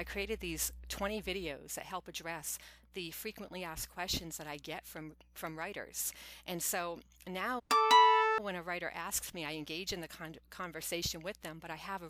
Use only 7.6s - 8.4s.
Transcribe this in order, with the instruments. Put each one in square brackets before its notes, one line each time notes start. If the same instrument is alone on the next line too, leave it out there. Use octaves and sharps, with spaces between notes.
[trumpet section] A4 [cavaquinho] D6
[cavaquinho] B5